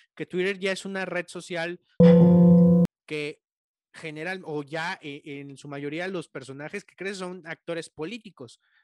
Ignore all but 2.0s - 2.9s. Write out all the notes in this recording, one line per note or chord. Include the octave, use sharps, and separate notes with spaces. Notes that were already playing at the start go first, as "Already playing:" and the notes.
Already playing: F3 B4
F3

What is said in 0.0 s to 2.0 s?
que Twitter ya es una red social